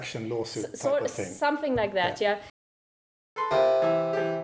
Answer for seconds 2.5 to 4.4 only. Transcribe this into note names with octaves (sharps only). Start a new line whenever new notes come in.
A4 B4 C6
C3 F4 A#4 B4
E3 E5
E3 G4